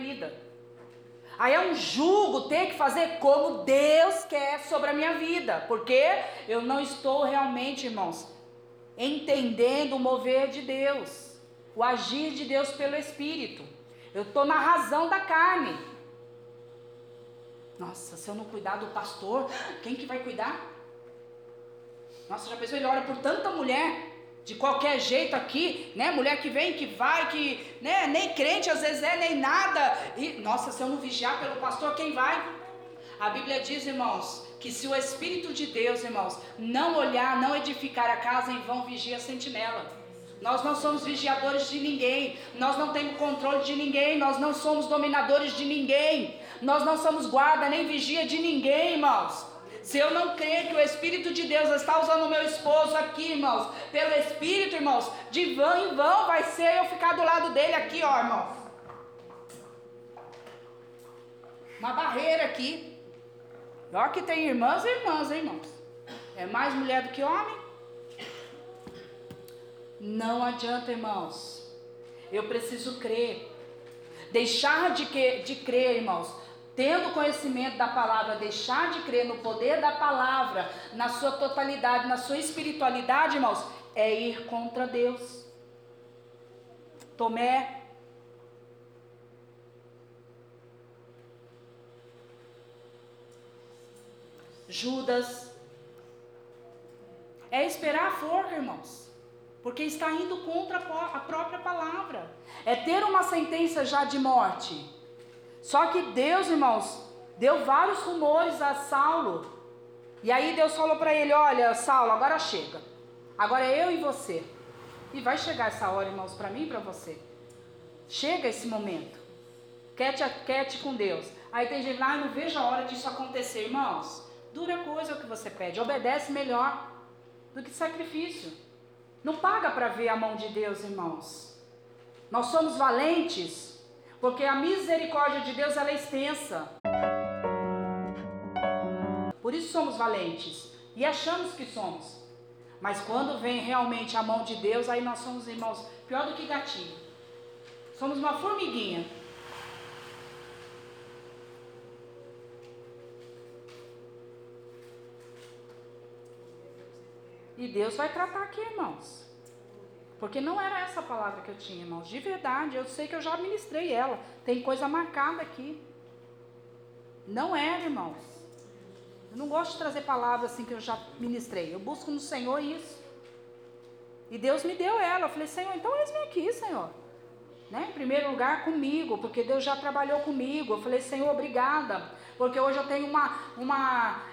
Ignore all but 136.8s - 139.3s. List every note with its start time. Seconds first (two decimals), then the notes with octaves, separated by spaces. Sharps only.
136.84 G2 E5
136.93 F#5
137.03 G2 C#5 E5
137.24 G2
137.44 F#3 A#4 C#5
137.63 F#3
137.83 F#3
138.03 G2
138.23 G2
138.43 G2
138.56 F#5
138.62 G2 C#5 E5
138.83 F#3
139.02 G2